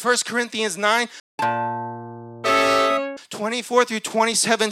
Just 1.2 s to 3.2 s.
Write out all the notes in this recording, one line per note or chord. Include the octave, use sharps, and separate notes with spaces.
A#2 A5
C#4 G4 A4 C#5 E5 D#6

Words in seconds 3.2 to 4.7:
24 through 27